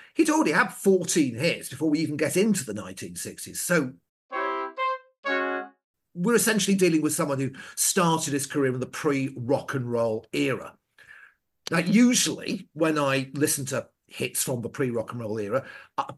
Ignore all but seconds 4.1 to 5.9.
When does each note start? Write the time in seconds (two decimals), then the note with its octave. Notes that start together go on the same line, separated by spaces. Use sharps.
4.30 C4 E4 G4 C#5
4.78 C5
5.24 G#3 C#4 F#4 C#5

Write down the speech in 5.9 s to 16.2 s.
we're essentially dealing with someone who started his career in the pre rock and roll era. Now, usually when I listen to hits from the pre rock and roll era, I